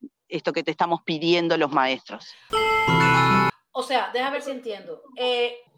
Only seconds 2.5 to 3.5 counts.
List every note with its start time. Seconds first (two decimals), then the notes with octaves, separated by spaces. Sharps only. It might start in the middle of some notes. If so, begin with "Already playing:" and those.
2.53 A4 A5 E6 C7 F#7 G7
2.71 C7
2.88 C3 E3 F#4 B5 C#6 F6
3.00 C#6 F#6 A6 C#7 E7
3.15 G#5 E6
3.30 G3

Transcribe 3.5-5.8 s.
O sea, déjame ver si entiendo. Eh,